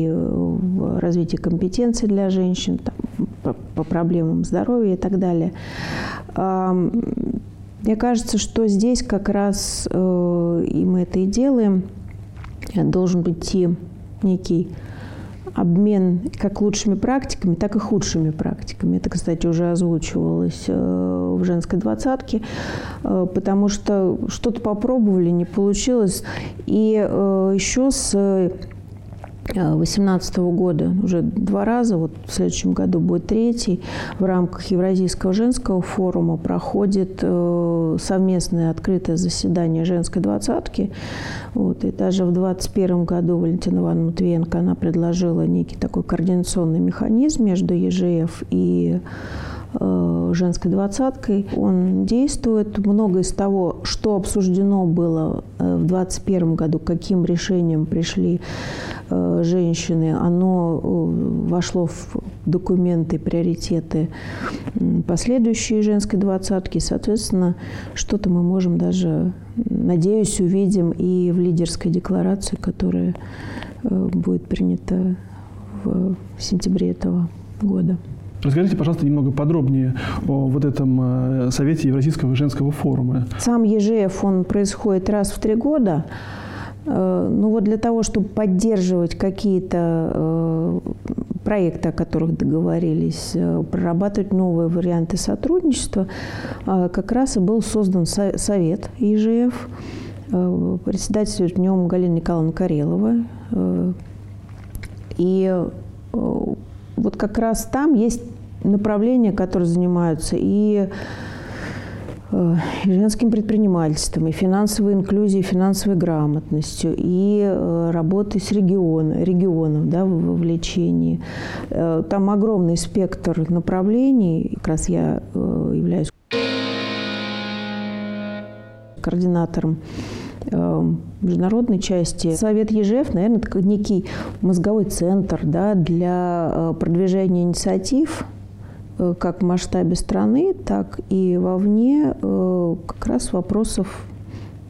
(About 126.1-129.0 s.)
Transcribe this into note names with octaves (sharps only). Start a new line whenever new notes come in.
A2 G#3 C4 F4 A#4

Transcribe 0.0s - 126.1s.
и в развитии компетенций для женщин, там, по проблемам здоровья и так далее. Мне кажется, что здесь как раз, э, и мы это и делаем, должен быть некий обмен как лучшими практиками, так и худшими практиками. Это, кстати, уже озвучивалось э, в женской двадцатке, э, потому что что-то попробовали, не получилось. И еще с 2018 года уже два раза, вот в следующем году будет третий, в рамках Евразийского женского форума проходит э, совместное открытое заседание женской двадцатки. Вот, и даже в 2021 году Валентина Ивановна Матвиенко она предложила некий такой координационный механизм между ЕЖФ и женской двадцаткой. Он действует. Много из того, что обсуждено было э, в 2021 году, каким решением пришли э, женщины, оно вошло в документы, приоритеты последующие женской двадцатки. Соответственно, что-то мы можем даже, надеюсь, увидим и в лидерской декларации, которая будет принята в сентябре этого года. Расскажите, пожалуйста, немного подробнее о вот этом э, Совете Евразийского женского форума. Сам ЕЖФ, он происходит раз в три года. Э, ну вот для того, чтобы поддерживать какие-то э, проекты, о которых договорились, прорабатывать новые варианты сотрудничества, как раз и был создан совет ЕЖФ. Председательствует в нем Галина Николаевна Карелова. И вот как раз там есть направления, которые занимаются и э, и женским предпринимательством, и финансовой инклюзией, и финансовой грамотностью, и э, работой с регион, регионом да, в вовлечении. Э, там огромный спектр направлений. Как раз я являюсь